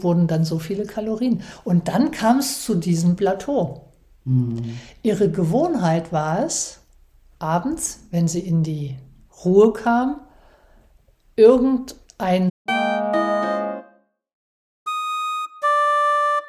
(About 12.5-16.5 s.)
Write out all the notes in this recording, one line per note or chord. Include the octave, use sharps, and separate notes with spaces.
G#3 A#3 G5
E4 D#5
C#4 F4 C5
D#6
D5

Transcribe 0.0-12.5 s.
wurden dann so viele Kalorien. Und dann kam es zu diesem Plateau. Mhm. Ihre Gewohnheit war es, abends, wenn sie in die Ruhe kam, irgendein